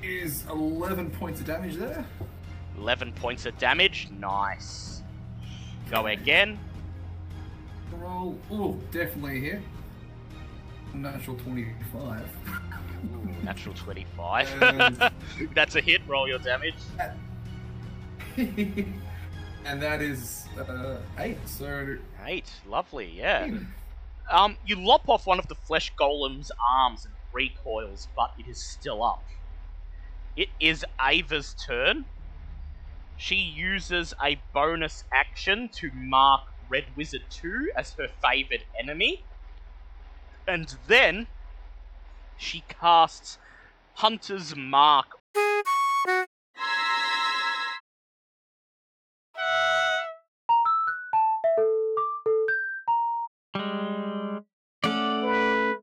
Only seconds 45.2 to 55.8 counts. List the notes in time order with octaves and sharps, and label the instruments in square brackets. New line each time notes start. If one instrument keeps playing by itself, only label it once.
[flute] G#4
C#6
F#4
[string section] A#5 C6 E6 G#6 A#6 B6
[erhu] E5 [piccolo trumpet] F#5
[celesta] A#5
E6
F#6
A5
E5
A4
D6
A4
G6
A#5
[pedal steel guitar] G3 G#3
[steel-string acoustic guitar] A3 C#4 A4 [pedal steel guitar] D5 F#5 D6
[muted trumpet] B4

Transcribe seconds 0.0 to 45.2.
is 11 points of damage there. 11 points of damage. Nice. Go again. Roll. Oh, definitely here. Natural 25. Natural 25. Um, That's a hit. Roll your damage. and that is uh, 8. So, Eight. Lovely. Yeah. Um, you lop off one of the flesh golem's arms and recoils, but it is still up. It is Ava's turn. She uses a bonus action to mark Red Wizard 2 as her favored enemy. And then she casts Hunter's Mark